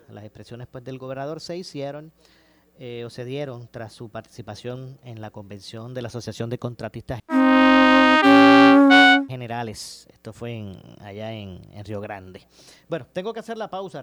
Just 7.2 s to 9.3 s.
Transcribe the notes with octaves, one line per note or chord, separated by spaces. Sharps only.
C4 D#4
C#4 G4
F#5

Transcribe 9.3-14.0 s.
Generales. Esto fue allá en, en Río Grande. Bueno, tengo que hacer la pausa.